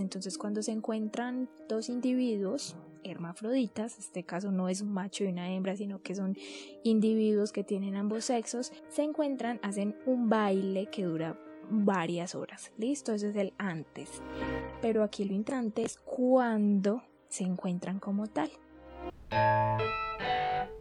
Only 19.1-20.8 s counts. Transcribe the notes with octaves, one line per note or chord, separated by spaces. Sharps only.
A2 C#5 D#5 A5
A4 E5
G3 B4 F#5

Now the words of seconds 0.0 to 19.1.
Entonces, cuando se encuentran dos individuos, hermafroditas, este caso no es un macho y una hembra, sino que son individuos que tienen ambos sexos, se encuentran, hacen un baile que dura varias horas. Listo, ese es el antes. Pero aquí lo interesante es cuando se encuentran como tal.